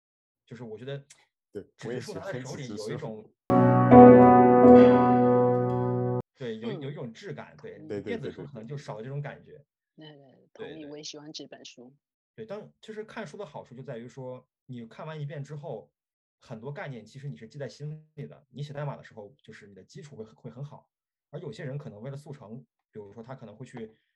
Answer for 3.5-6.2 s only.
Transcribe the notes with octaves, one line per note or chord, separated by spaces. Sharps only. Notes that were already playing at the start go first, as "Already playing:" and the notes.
Already playing: B2 F#3 C#4 F#4
B3
B3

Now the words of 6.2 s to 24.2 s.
对有有一种质感，对电子书可能就少了这种感觉。对对，同意，我也喜欢纸本书。对，当就是看书的好处就在于说，你看完一遍之后，很多概念其实你是记在心里的，你写代码的时候就是你的基础会会很好。而有些人可能为了速成，比如说他可能会去